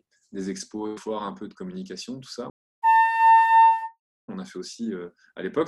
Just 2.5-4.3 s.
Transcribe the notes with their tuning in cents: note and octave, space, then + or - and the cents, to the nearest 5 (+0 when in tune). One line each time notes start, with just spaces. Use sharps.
A5 +45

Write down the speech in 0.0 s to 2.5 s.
des expos, foires, un peu de communication, tout ça.